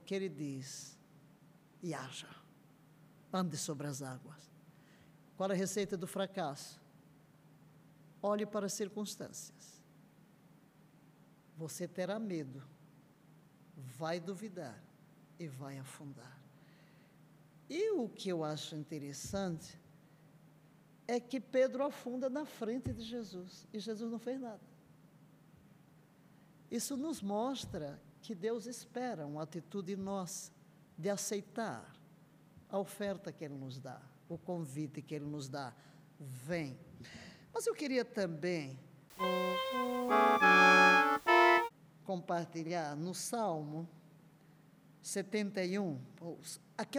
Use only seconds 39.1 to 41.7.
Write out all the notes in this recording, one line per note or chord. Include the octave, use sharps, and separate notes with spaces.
F#3 C5
B3
A3 C#4 G#4 D6
F#3 C#4 D4 A4 G#5
F4 A4 A#4 E5 B5